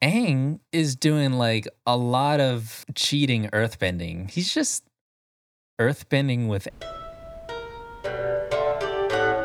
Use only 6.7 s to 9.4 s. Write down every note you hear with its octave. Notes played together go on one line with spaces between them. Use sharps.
E5
A#4
B2 D3 G3
D3 F4 E5
G4 A4 D5
A2 C#4 A4 F#5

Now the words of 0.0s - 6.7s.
Aang is doing like a lot of cheating earthbending. He's just earthbending with